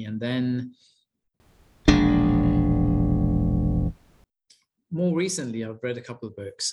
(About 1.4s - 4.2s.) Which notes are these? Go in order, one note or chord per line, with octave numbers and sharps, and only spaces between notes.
E1 A#1 G#3 D4